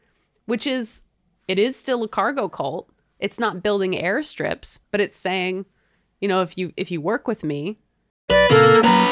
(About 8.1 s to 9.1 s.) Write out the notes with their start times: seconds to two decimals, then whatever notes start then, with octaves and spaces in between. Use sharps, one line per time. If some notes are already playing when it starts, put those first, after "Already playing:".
8.30 B1 B4 D5
8.50 A#2 C#3 A#3 C4 A4
8.84 F#3 A#3 C#4 B4 A#5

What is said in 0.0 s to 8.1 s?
Which is, it is still a cargo cult. It's not building airstrips, but it's saying, you know, if you if you work with me,